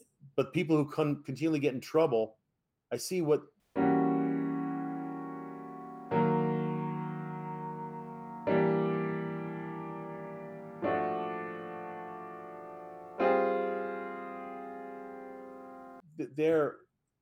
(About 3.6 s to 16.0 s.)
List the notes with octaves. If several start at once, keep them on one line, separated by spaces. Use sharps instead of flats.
E3 G3 A#3 C#4 F#4
D#3 F#3 A#3
E3 G3 A#3 D4
F3 A3 D4 F#4
G3 C4 F4 G#4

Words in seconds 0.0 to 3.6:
but people who con- continually get in trouble, I see what